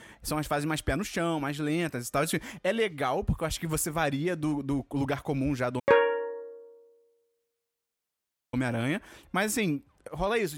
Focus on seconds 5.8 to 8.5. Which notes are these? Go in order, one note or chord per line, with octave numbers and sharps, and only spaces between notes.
A#4 C#5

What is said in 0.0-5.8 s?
são as fases mais pé no chão, mais lentas e tal. Assim, É legal, porque eu acho que você varia do, do lugar comum já do